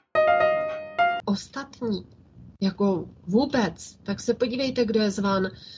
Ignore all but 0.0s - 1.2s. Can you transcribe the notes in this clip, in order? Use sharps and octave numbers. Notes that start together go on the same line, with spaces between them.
D#5
F5
D#5
F5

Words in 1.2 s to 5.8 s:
ostatní. Jako vůbec. Tak se podívejte, kdo je zván